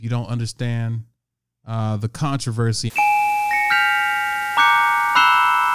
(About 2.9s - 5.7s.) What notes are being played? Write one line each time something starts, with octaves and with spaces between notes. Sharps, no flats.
G#5 D7 E7
A#6 C#7
F6 G6 B6 F7
A#5 D6 F#6 G6 C#7
B5 E6 F#6 C7 E7 G7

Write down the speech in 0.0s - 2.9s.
you don't understand uh, the controversy